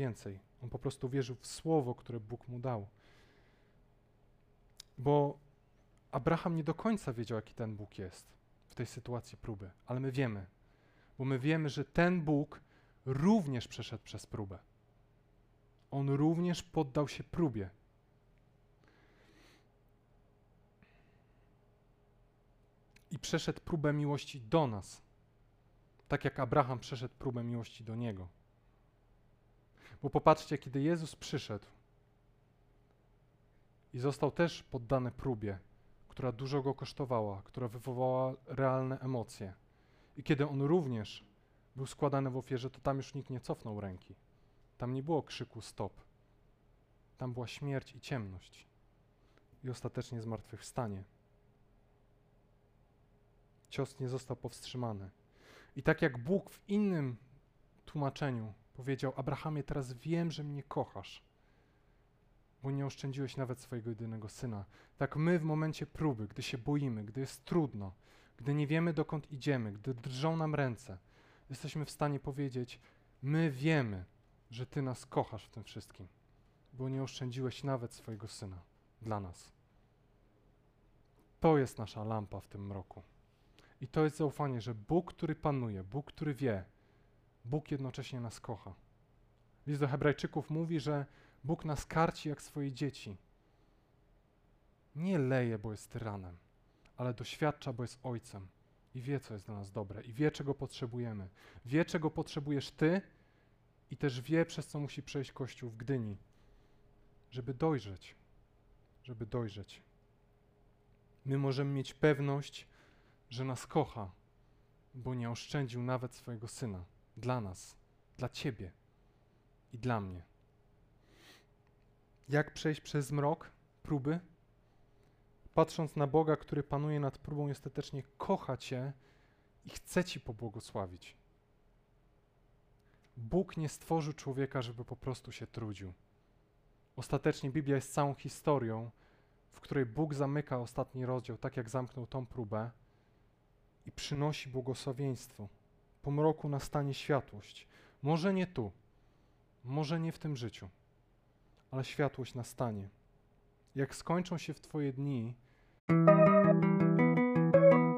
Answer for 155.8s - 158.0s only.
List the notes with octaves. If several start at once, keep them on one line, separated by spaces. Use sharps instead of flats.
E3
G3 D#5
G3
E3
G3
E3
B3
B3
E3
E3 C#5
B3